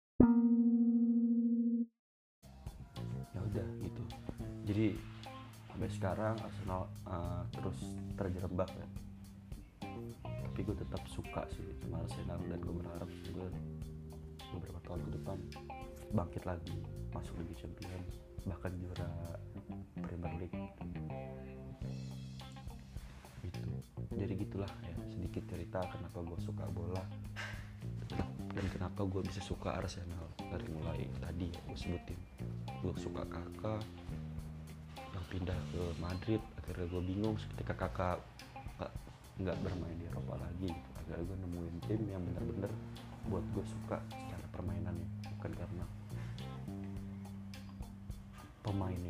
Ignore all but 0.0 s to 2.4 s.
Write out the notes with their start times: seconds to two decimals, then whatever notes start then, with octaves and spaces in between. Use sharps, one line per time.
0.20 A#3 B3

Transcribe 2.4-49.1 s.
ya udah gitu. Jadi sampai sekarang Arsenal uh, terus terjerembab ya. Tapi gue tetap suka sih sama Arsenal dan gue berharap gue beberapa tahun ke depan bangkit lagi masuk Liga Champions bahkan juara Premier League. Gitu. Jadi gitulah ya sedikit cerita kenapa gue suka bola dan kenapa gue bisa suka Arsenal. Dari mulai tadi ya gue sebutin gue suka kakak pindah ke Madrid akhirnya gue bingung. Ketika kakak nggak bermain di Eropa lagi akhirnya gue nemuin tim yang bener-bener buat gue suka secara permainannya bukan karena pemainnya